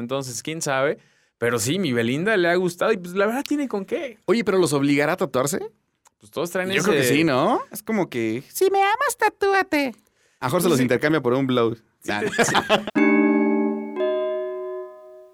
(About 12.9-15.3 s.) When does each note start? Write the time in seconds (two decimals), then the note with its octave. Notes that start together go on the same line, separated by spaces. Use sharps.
12.95 A3 D4 D#4 G4 C#7
13.96 F#4 D#5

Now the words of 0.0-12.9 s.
Entonces, quién sabe. Pero sí, mi Belinda le ha gustado y pues la verdad tiene con qué. Oye, pero los obligará a tatuarse? Pues todos traen Yo ese- creo que sí, ¿no? Es como que, si me amas, tatúate. A Jorge se los Sí. intercambia por un Nah.